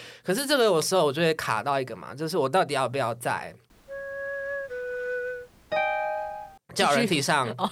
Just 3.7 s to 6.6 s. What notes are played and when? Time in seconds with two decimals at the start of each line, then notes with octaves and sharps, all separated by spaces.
3.88 C#5
4.69 B4
5.72 D#5 G5 G#5